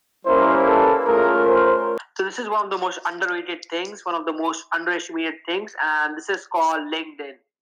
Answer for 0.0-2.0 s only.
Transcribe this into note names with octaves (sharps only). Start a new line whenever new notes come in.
G3 A#3 C#4 E4 A#4 C5
A4 B4
A3 C#4 F4 G#4 A#4
A#4 C5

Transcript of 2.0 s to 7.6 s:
So this is one of the most underrated things, one of the most underestimated things, and this is called LinkedIn.